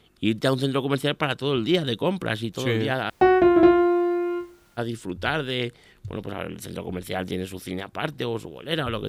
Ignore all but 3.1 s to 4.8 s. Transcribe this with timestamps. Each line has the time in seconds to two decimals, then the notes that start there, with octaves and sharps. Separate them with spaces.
3.21 F#4
3.42 F4
3.56 E4
3.63 F4